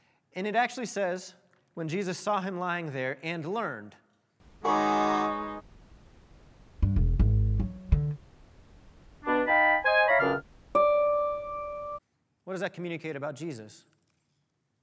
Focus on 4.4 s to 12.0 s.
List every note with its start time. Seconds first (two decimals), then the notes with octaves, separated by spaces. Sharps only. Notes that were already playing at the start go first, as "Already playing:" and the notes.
4.65 D#3 G#3 D#4 F#4 B4 C#5 G#5 D6
6.82 G2
6.96 E1
7.20 G#1
7.60 F#3
7.92 D3
9.25 B2 D4
9.48 D#4 F5 G5 A5 B5
9.85 C5 D#5 G#5
10.08 C#5 E5 F5 A#5 B5
10.20 C#2 F#2 C#3 D4 F6
10.75 D5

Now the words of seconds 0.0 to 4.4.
and it actually says, when Jesus saw him lying there and learned,